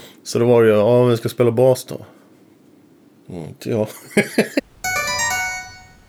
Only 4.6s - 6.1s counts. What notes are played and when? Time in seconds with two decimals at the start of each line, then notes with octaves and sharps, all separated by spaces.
4.84 F#5
4.96 D5
5.07 B5
5.19 A#5
5.30 F#5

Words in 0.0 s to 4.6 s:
Så då var det ju, ja vi ska spela bas då. Mm, inte jag.